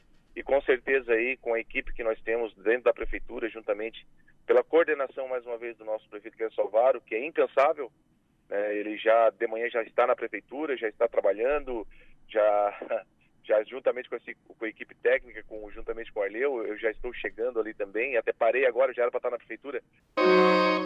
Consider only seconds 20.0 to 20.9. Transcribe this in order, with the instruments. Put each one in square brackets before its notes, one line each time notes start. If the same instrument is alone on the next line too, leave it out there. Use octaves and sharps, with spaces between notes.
[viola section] F#3 F#4 [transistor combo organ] D#4 C#5 [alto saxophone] C5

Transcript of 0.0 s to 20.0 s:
e com certeza aí com a equipe que nós temos dentro da prefeitura, juntamente pela coordenação mais uma vez do nosso prefeito é Salvaro, que é incansável, né? ele já de manhã já está na prefeitura, já está trabalhando, já já juntamente com, com a equipe técnica, com, juntamente com o Arleu, eu já estou chegando ali também, até parei agora, já era para estar na prefeitura,